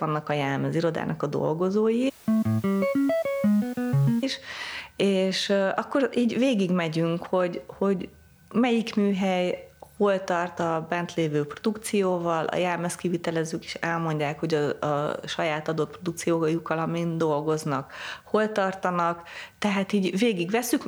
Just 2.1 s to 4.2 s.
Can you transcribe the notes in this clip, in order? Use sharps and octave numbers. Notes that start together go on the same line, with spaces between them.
A3
A2
G3
C#5
C#4
E5
C#5
G#3
B3
B3
C#3
A#3